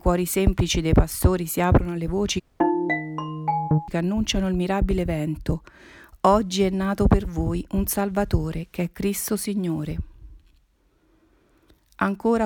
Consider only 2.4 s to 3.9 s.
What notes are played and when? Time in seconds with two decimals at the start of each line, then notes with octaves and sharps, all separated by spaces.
2.60 F3 D#4
2.89 D#3 F5
3.18 C6
3.48 G#5
3.71 D#3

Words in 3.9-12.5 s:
che annunciano il mirabile evento. Oggi è nato per voi un Salvatore che è Cristo Signore. Ancora